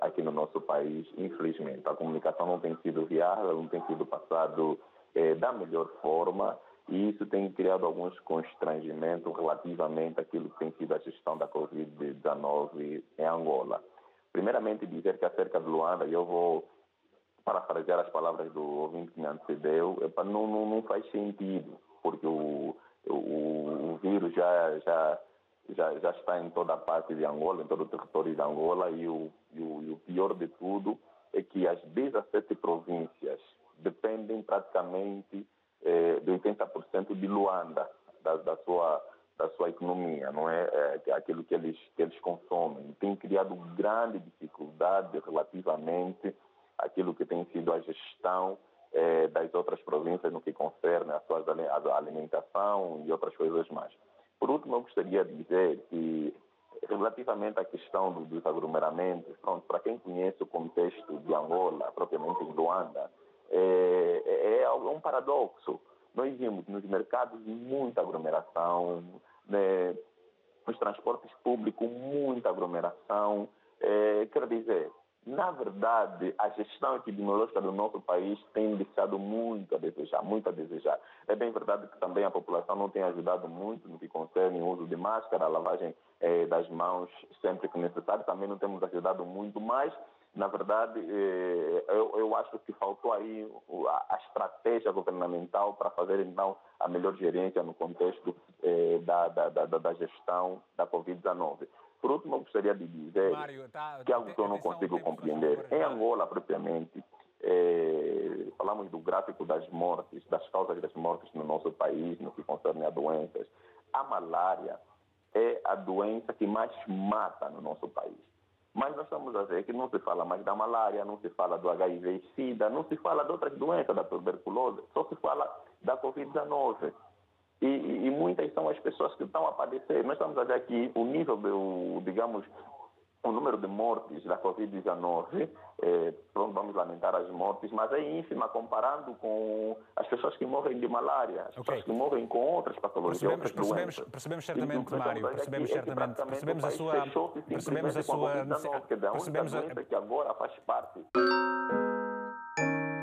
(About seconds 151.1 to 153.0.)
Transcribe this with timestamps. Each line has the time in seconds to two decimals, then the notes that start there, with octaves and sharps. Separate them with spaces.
151.15 C4 F#4 C#5 E6 F6 G6
151.27 A#5 D#6 G6
151.69 G#3 B3
152.57 D#3 C#4 G#5 A6 D7